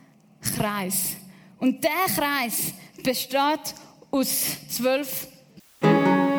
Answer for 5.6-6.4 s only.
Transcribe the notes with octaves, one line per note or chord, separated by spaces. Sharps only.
E3 G#3 C#4
F#3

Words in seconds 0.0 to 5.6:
Kreis. Und der Kreis besteht aus zwölf